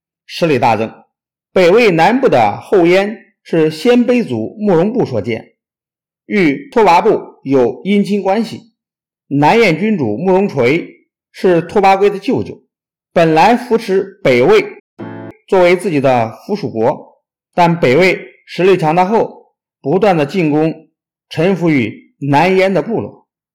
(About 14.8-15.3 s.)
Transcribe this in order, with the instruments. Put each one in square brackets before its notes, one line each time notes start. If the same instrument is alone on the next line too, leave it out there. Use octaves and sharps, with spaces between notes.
[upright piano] A2 F3 A3 C#4 [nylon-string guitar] E3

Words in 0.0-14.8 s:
实力大增。北魏南部的后燕是鲜卑族慕容部所建，与拓跋部有姻亲关系。南燕君主慕容垂。是拓跋圭的舅舅，本来扶持北魏